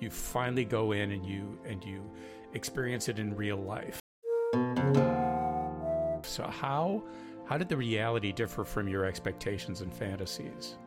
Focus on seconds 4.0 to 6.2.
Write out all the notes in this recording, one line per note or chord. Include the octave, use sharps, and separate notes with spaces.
A#4
B2
F2 C#3
D#2 F3
F#5
E5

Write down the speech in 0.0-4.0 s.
you finally go in and you and you experience it in real life.